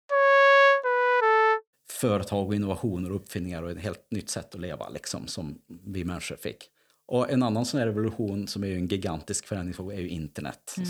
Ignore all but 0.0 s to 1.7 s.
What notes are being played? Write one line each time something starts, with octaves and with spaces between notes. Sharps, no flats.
C#5
B4
A4